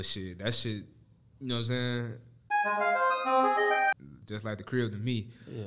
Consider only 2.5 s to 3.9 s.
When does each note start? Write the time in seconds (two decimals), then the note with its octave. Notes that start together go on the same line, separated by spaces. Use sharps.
2.51 G#5
2.65 G#3
2.80 F5
2.95 C5
3.10 D#6
3.25 C4
3.44 G#4
3.57 D#5
3.71 G5